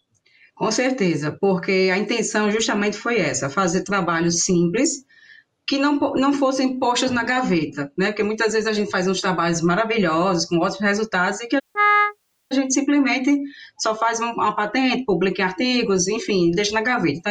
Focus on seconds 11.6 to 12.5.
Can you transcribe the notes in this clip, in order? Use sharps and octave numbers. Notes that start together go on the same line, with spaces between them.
G#4